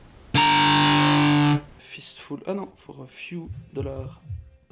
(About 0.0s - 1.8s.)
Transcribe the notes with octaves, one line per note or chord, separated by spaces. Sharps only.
D3 A#5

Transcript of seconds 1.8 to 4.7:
fistful. Ah non, for a few dollars